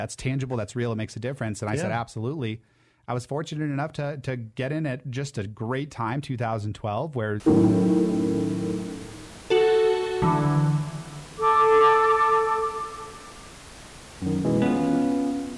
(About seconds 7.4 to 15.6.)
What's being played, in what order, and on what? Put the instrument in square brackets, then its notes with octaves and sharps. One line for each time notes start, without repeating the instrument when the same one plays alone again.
[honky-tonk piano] F#2 A2 D#3
[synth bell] F#4 A4
D3 E3
[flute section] A4 D6
[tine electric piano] F#2 D#3
B2 E3 G#3
[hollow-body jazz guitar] B3 F4 [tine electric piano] C#4